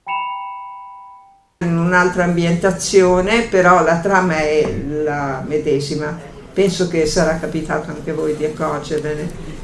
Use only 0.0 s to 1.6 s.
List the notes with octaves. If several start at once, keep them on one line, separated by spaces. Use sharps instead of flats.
G5 A#5 B5 C#7 E7 F7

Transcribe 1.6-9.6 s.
in un'altra ambientazione, però la trama è la medesima. Penso che sarà capitato anche a voi di accorgervene.